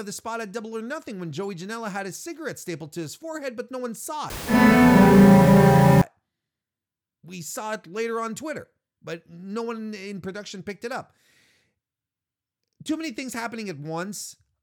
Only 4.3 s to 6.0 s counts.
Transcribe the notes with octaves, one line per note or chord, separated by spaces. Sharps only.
E2 C#3 F3 A3 B3
G3
G3